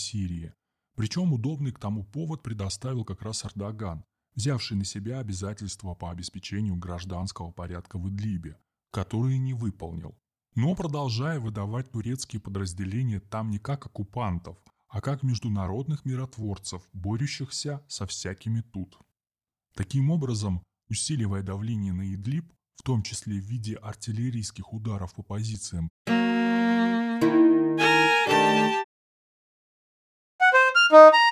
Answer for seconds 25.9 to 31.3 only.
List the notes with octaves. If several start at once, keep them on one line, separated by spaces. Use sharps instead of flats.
F#3 A#3
D#3 E4
A#4 G#5
D#3 A3 D4 G4 A5
F#5
C5
F6
D#4
A#5